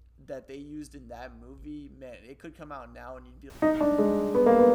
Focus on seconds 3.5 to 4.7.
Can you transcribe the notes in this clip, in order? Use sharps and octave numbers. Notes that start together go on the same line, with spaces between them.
D#4
D4
G#3
B3
A#3
B3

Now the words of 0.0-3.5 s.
that they used in that movie, man, it could come out now and you'd be